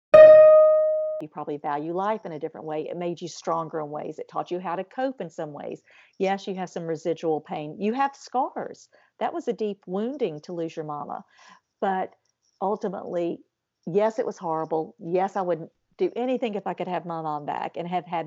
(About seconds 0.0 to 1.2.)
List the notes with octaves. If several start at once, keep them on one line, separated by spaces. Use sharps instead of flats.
D#5